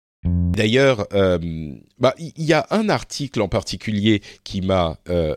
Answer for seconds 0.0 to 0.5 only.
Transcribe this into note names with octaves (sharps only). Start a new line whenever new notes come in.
F2